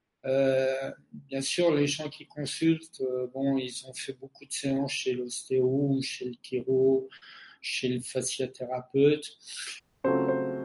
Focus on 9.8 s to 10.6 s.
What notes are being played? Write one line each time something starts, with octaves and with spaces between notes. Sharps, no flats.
C#3 F#3 A3 C4 F4 C5
C5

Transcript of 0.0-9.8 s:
Euh, bien sûr, les gens qui consultent, euh, bon, ils ont fait beaucoup de séances chez l'ostéo, chez le chiro, chez le fasciathérapeute.